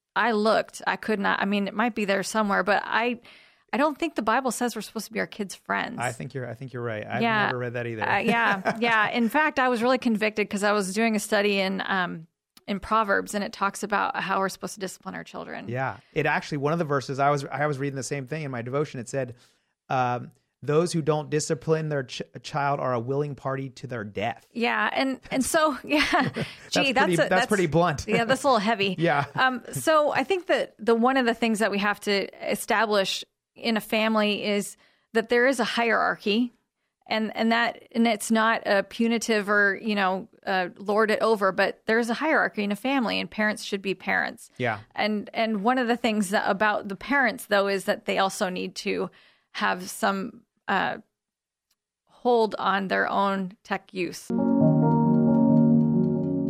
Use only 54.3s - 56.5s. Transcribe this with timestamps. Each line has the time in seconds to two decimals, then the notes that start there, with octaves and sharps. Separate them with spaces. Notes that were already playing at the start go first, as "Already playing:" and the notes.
Already playing: F#3 A#3
54.38 C#4
54.61 D#3
54.82 A#3
55.04 F#3
55.27 C#4
55.49 D#3
55.71 A#3
55.93 F#3
56.16 C#4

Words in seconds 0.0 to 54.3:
I looked, I could not. I mean, it might be there somewhere, but I I don't think the Bible says we're supposed to be our kids' friends. I think you're. I think you're right. I've Yeah. never read that either. Uh, yeah, yeah. In fact, I was really convicted because I was doing a study in um, in Proverbs, and it talks about how we're supposed to discipline our children. Yeah, it actually one of the verses I was I was reading the same thing in my devotion. It said, um, "Those who don't discipline their ch- child are a willing party to their death." Yeah, and and so yeah, gee, That's that's pretty- a, that's pretty blunt. yeah, that's a little heavy. Yeah. Um. So I think that the one of the things that we have to establish in a family is that there is a hierarchy, and and that and it's not a punitive or you know uh, lord it over, but there is a hierarchy in a family, and parents should be parents. Yeah. And and one of the things that, about the parents though is that they also need to have some uh, hold on their own tech use.